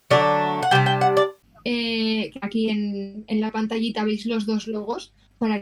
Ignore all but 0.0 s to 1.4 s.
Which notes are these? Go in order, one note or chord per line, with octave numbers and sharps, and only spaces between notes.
D3 F#3 A3 D4 D5
F#5
C3 G3 D4 G5
G5
F#5
D5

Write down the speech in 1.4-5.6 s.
eh, que aquí en, en la pantallita veis los dos logos para